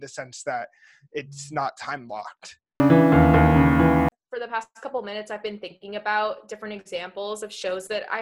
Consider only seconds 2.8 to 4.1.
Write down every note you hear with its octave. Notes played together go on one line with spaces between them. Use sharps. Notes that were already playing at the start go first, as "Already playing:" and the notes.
Already playing: C#3 D4
E3
D#2
D#2
C#3
E3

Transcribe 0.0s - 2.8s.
the sense that it's not time locked